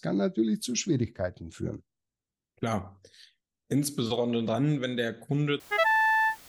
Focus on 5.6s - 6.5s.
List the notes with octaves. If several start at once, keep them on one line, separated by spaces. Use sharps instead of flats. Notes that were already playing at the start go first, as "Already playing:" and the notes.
G#4
E5
A5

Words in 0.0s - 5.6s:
kann natürlich zu Schwierigkeiten führen. Klar. Insbesondere dann, wenn der Kunde